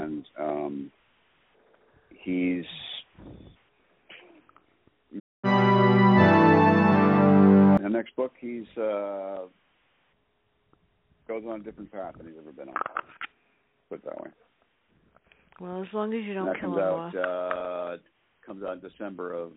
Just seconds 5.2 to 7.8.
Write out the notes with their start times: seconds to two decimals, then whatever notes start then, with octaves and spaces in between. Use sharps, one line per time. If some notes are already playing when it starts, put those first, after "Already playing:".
5.43 B2 G3 B5
6.15 G2 E3 A3 A5
6.88 G2 D3 G3